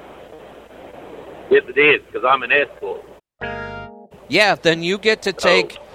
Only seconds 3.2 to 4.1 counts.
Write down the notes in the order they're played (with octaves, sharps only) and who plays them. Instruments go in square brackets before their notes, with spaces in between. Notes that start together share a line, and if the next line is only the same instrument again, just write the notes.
[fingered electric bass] G1 [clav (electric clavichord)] G#3 A#3 [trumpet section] A#4 D#5 F5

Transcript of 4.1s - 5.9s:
Yeah, then you get to take,